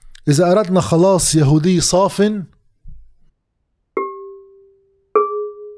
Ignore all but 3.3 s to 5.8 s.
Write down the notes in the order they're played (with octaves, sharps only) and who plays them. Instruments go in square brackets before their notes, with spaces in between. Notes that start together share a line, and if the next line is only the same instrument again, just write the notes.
[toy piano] G4
G#4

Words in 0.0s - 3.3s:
إذا أردنا خلاص يهودي صاف